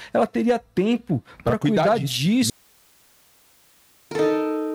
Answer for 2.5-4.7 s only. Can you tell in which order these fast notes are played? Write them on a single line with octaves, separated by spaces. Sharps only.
A#4 A4 D#4